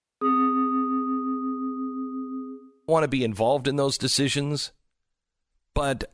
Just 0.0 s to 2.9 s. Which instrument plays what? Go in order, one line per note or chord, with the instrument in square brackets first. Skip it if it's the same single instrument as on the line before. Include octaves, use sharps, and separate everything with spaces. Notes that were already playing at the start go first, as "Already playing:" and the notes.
[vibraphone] C4 G#4 D#6